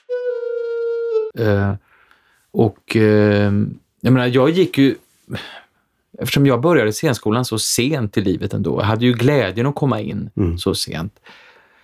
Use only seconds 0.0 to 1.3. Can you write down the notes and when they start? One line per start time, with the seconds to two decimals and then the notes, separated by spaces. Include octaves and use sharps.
0.09 B4
0.29 A#4
1.11 A4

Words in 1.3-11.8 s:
Eh, och eh, jag menar, jag gick ju... Eftersom jag började scenskolan så sent i livet ändå, jag hade ju glädjen att komma in Mm. så sent.